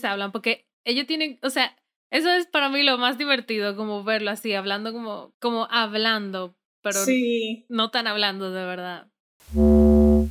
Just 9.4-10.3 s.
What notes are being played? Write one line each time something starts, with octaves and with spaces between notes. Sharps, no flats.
D2